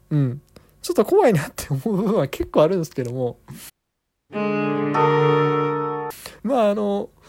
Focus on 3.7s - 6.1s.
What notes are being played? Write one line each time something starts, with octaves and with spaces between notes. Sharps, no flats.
D3 G#3
F#4 A4 A#4 D#5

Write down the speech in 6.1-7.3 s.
まああの、